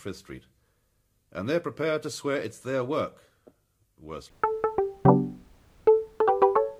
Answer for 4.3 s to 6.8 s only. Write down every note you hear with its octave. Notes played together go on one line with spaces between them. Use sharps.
A4
A4
G4
C#3 F#3 B3 D4 G4
A4
A4
G4 B4
G4 B4
A4 C#5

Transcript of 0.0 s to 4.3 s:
Frith Street, and they're prepared to swear it's their work. Worse